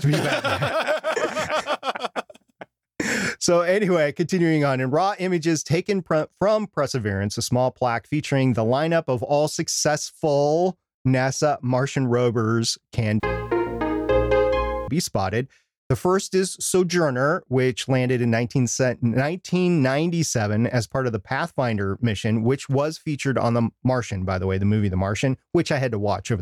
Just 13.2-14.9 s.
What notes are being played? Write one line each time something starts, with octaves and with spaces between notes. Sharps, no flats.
A#1 G#4 C5
F4 A#4
A#1
D#4 G#4
A#1 G#4 C5
G#4 C5
A#1 G#5 C6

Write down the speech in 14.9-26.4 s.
be spotted. The first is Sojourner, which landed in 19 1997 as part of the Pathfinder mission, which was featured on The Martian, by the way, the movie The Martian, which I had to watch over